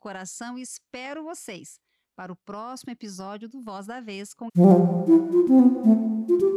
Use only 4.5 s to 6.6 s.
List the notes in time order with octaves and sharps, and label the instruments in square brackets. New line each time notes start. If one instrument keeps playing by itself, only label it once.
[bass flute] F3
G3
F3
E4
F4
C4
B3
A3
F4
G4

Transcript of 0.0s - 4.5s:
coração e espero vocês para o próximo episódio do Voz da Vez com